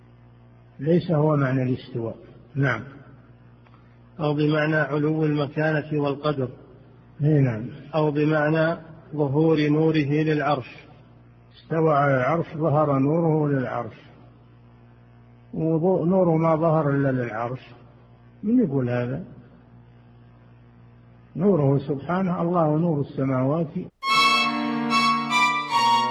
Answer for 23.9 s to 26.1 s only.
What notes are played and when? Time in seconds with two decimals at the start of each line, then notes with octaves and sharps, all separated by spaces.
24.10 D3 A#3 C#6 E6
24.91 C#6 E6
25.31 B5 D6
25.71 B2 A#3 A#5 C#6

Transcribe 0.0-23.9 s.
ليس هو معنى الاستواء. نعم. أو بمعنى علو المكانة والقدر. نعم. أو بمعنى ظهور نوره للعرش. استوى على العرش ظهر نوره للعرش. ونوره ما ظهر إلا للعرش. من يقول هذا؟ نوره سبحانه الله نور السماوات